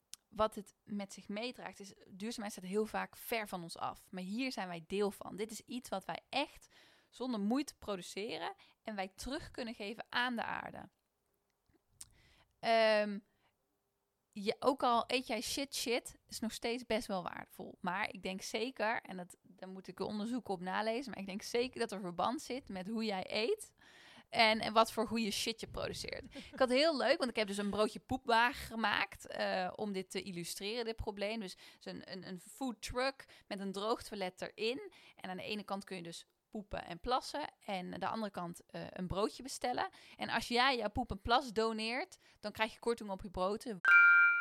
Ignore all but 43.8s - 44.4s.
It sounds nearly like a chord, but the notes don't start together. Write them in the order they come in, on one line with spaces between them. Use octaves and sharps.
G6 F6 D7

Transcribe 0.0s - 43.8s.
wat het met zich meedraagt, is duurzaamheid staat heel vaak ver van ons af. Maar hier zijn wij deel van. Dit is iets wat wij echt zonder moeite produceren en wij terug kunnen geven aan de aarde. Ehm, je, ook al eet jij shit shit, is nog steeds best wel waardevol. Maar ik denk zeker, en dat, daar moet ik onderzoek op nalezen, maar ik denk zeker dat er verband zit met hoe jij eet. En, en wat voor goede shit je produceert. ik had heel leuk, want ik heb dus een broodje poepwagen gemaakt. eh, om dit te illustreren, dit probleem. Dus, dus een, een, een food truck met een droogtoilet erin. En aan de ene kant kun je dus poepen en plassen. En aan de andere kant eh, een broodje bestellen. En als jij jouw poep en plas doneert, dan krijg je korting op je broden.